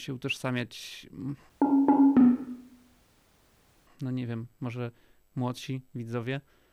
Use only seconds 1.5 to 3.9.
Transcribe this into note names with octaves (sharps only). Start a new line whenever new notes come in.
C#4
C#4
B3